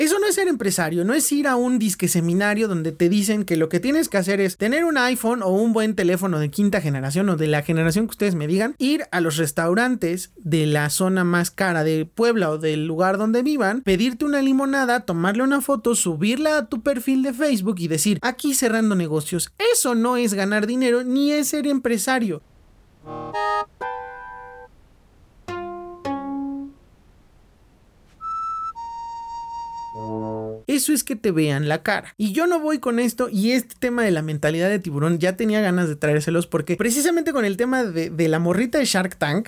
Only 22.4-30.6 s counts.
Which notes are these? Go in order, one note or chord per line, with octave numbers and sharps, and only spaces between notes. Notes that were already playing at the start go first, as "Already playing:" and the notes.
A#2 D#3
G#4 D#5 G#5 A#5
B4 G5 A5 C6
F4
C#4
E6
A#5
A2